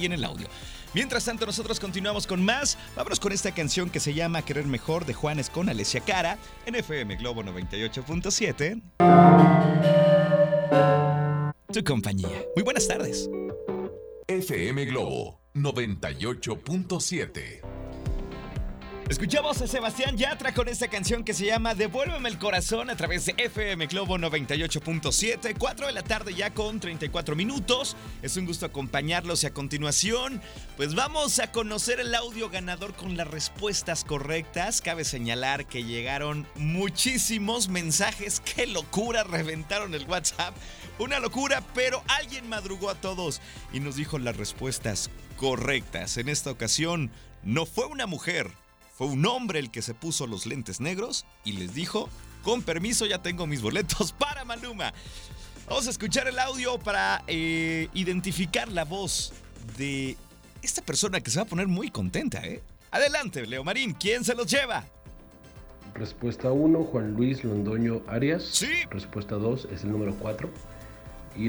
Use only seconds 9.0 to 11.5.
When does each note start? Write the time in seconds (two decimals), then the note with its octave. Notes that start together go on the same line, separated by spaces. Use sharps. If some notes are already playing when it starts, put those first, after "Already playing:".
Already playing: F3 G3 F5
9.09 D3
9.23 D#3
9.37 D#3 E5
9.60 D#5
9.82 D5
10.71 D3 C#5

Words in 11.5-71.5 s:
tu compañía. Muy buenas tardes. FM Globo 98.7. Escuchamos a Sebastián Yatra con esta canción que se llama Devuélveme el corazón a través de FM Globo 98.7, 4 de la tarde ya con 34 minutos. Es un gusto acompañarlos y a continuación, pues vamos a conocer el audio ganador con las respuestas correctas. Cabe señalar que llegaron muchísimos mensajes, qué locura, reventaron el WhatsApp. Una locura, pero alguien madrugó a todos y nos dijo las respuestas correctas. En esta ocasión, no fue una mujer fue un hombre el que se puso los lentes negros y les dijo, con permiso ya tengo mis boletos para Maluma. Vamos a escuchar el audio para eh, identificar la voz de esta persona que se va a poner muy contenta. ¿eh? Adelante, Leo Marín, ¿quién se los lleva? Respuesta 1, Juan Luis Londoño Arias. Sí. Respuesta 2 es el número 4. Y